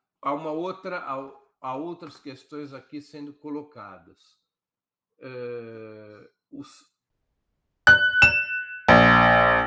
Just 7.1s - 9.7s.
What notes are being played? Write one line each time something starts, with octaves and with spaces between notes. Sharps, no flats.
F#6
E7
A#1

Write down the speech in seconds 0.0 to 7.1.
há uma outra, há, há, outras questões aqui sendo colocadas. É, os,